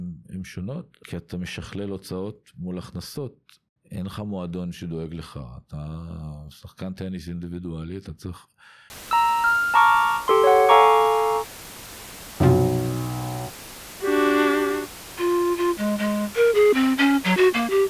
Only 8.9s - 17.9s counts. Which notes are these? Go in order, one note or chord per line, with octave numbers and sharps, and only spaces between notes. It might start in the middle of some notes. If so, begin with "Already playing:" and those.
A#5 E6
F6
A5 A#5 C#6 D6 F6
G4 A4 C6
C#5 F#5
A4 F5 G#5 A#5 C#6 D6
B1 F#2 C3 F3
D4 F#4 G4
F4
F4
G#3
G#3
A#4
G#4
C4
C#4
F#3
F#4
A#3
G4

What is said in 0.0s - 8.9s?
הן שונות, כי אתה משכלל הוצאות מול הכנסות. אין לך מועדון שדואג לך, אתה שחקן טניס אינדיבידואלי, אתה צריך